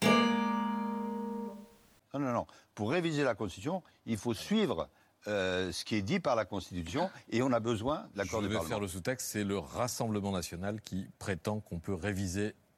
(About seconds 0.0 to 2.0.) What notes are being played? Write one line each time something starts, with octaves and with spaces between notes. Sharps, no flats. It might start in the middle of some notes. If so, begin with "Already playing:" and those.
G#3 A#3 D5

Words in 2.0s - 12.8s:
Non, non, non. Pour réviser la Constitution, il faut suivre euh, ce qui est dit par la Constitution et on a besoin de l'accord Je du vais Parlement. faire le sous-texte, c'est le Rassemblement national qui prétend qu'on peut réviser